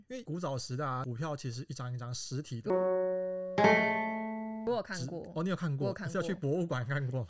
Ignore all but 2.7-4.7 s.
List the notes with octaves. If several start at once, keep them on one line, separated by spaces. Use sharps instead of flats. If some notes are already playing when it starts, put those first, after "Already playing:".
Already playing: F#3
G#3
A3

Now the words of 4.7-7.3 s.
我有看过哦，你有看过？我看过。是要去博物馆看过吗？